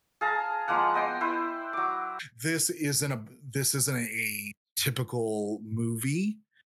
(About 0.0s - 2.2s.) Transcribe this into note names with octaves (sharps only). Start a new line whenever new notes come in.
G#4 F5 A5 A#5
F3 G#3 A#3 F#5
B3 D#5 G5 C6
E4 B4 C5
F#3 D6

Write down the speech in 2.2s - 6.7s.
this isn't a this isn't a typical movie.